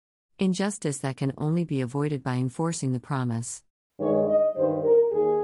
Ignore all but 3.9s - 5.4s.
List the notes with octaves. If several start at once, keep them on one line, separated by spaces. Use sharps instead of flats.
G2 D#3 G#3 C#5
D#5
G2 D#3 G3 C5
A#4
D#2 G#4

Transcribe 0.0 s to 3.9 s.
Injustice that can only be avoided by enforcing the promise.